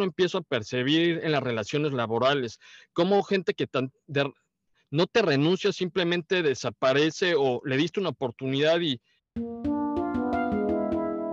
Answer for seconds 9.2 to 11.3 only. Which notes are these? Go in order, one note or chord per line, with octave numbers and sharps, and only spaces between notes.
A#3
D4
F4
B3
F5
G#3
E4
E4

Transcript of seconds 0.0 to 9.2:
lo empiezo a percibir en las relaciones laborales, como gente que tan, no te renuncia, simplemente desaparece o le diste una oportunidad y